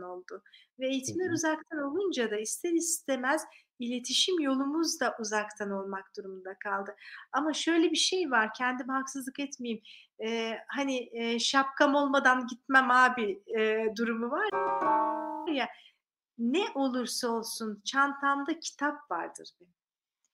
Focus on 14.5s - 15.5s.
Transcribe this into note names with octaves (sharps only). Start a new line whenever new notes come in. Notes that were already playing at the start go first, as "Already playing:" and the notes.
F#3 G4
G4
A3 D#4 F#4